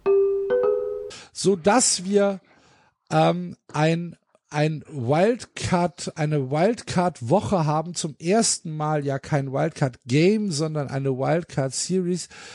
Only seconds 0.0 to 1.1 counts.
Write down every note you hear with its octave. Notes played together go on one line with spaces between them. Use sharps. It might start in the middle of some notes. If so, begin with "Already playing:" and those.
G4
B4
G#4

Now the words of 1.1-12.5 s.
so dass wir ähm, ein ein Wildcard, eine Wildcard Woche haben. Zum ersten Mal ja kein Wildcard Game, sondern eine Wildcard Series,